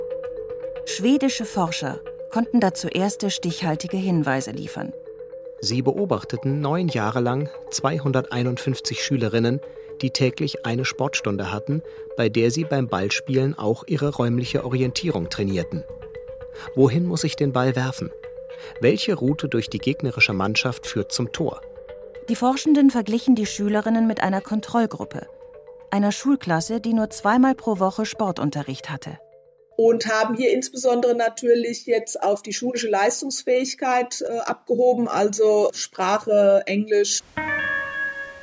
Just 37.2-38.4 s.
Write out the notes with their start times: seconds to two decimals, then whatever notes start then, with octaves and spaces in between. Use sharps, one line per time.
37.37 D#4
37.48 D5
37.59 C#5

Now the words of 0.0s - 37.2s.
Schwedische Forscher konnten dazu erste stichhaltige Hinweise liefern. Sie beobachteten neun Jahre lang 251 Schülerinnen, die täglich eine Sportstunde hatten, bei der sie beim Ballspielen auch ihre räumliche Orientierung trainierten. Wohin muss ich den Ball werfen? Welche Route durch die gegnerische Mannschaft führt zum Tor? Die Forschenden verglichen die Schülerinnen mit einer Kontrollgruppe, einer Schulklasse, die nur zweimal pro Woche Sportunterricht hatte und haben hier insbesondere natürlich jetzt auf die schulische Leistungsfähigkeit äh, abgehoben, also Sprache, Englisch,